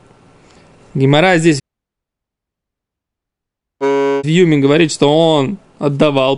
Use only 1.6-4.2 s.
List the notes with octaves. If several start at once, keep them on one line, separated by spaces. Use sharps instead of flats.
C#3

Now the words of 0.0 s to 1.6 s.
Гимара здесь